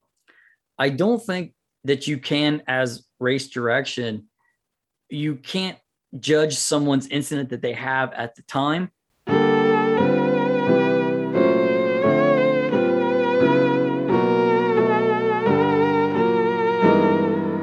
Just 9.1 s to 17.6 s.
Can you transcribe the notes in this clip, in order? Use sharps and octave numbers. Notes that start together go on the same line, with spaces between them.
D3 G3 A#3 A4
D3 G3 C4 F4 B4
C3 E3 G3
A#2 F#3 A3 C#4 C5
D3 F3 A3 C4 C#5
C5
A#2 G3 C4 F4 B4
C#3 F#3 B3 E4
B2 F#3 A#3 A#4
B2 F#3 A3 A4
G2 D3 G3 A#4
A#2 F#3 A#3 A#4
G2 E3 G#3 B3 D#4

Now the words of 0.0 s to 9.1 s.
I don't think that you can, as race direction, you can't judge someone's incident that they have at the time